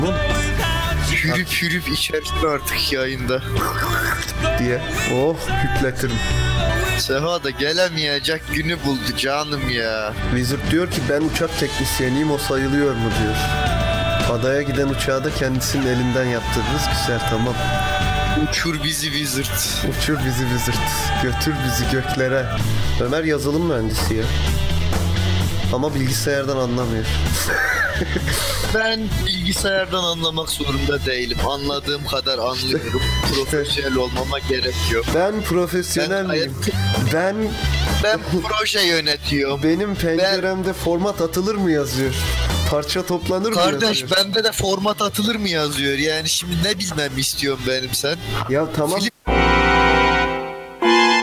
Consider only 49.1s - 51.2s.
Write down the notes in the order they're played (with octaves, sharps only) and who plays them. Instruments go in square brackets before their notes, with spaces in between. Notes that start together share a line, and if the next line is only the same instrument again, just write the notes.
[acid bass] A#1 [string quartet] E3 C4 G4 [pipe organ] A#4 B4 F#5
[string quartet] A#3 B4 [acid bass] F4 [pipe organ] G#5 A5 C6